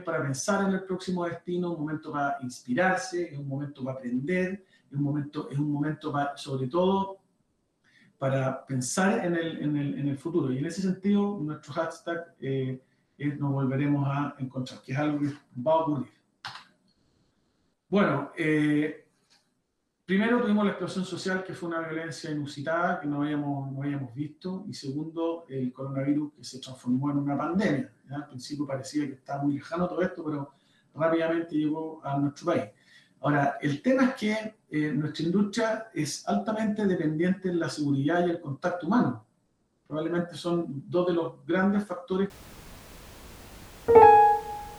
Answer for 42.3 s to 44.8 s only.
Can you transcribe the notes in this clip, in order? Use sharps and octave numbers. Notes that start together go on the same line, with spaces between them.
A#4
A4
G#5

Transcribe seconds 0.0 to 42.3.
para pensar en el próximo destino, un momento para inspirarse, es un momento para aprender, es un momento, es un momento para, sobre todo para pensar en el, en, el, en el, futuro. Y en ese sentido, nuestro hashtag eh, nos volveremos a encontrar, que es algo que va a ocurrir. Bueno, eh, primero tuvimos la explosión social, que fue una violencia inusitada que no habíamos, no habíamos visto, y segundo, el coronavirus que se transformó en una pandemia. Al principio parecía que estaba muy lejano todo esto, pero rápidamente llegó a nuestro país. Ahora, el tema es que eh, nuestra industria es altamente dependiente de la seguridad y el contacto humano. Probablemente son dos de los grandes factores